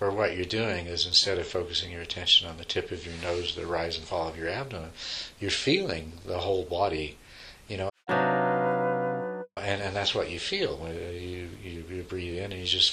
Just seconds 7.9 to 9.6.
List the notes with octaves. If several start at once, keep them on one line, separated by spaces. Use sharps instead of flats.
C3 F#3 D4 D#4 B4 C#5 F5